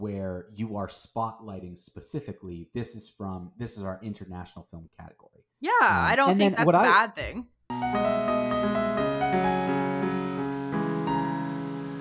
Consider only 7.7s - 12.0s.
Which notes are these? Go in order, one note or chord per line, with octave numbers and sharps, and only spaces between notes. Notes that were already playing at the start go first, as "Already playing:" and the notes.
Already playing: B2 A#5
F#5
G#3 D#5
E5
B2 D#5
D#5
G#3
E5
C#3 D#5
F#5
F#3
G#5
C#3
F#3
C#3
E3 G#3
C#3 A#5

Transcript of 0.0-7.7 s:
where you are spotlighting specifically, this is from this is our international film category. yeah, I Um, don't think that's a what I- bad thing.